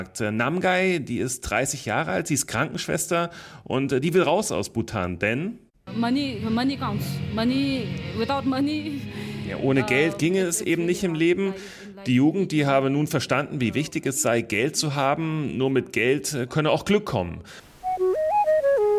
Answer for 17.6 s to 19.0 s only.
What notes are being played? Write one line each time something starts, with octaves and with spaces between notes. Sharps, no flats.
F#5
F#4
D#5
G#5
D#5
C#5
G#4